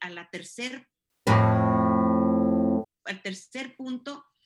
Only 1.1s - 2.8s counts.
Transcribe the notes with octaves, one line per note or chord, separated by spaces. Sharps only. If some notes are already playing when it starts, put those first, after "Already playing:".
F2 A2 B4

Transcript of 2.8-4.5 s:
al tercer punto